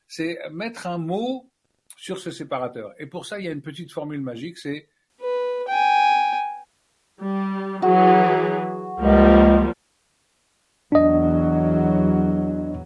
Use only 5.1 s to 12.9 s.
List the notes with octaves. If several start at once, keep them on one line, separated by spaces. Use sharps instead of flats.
B4
G5 G#5
G3
E3 F#3 F#4 G#4
C#2 F3 G3 A#3
E2 F#3 D4 D#5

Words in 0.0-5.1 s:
C'est mettre un mot sur ce séparateur. Et pour ça, il y a une petite formule magique, c'est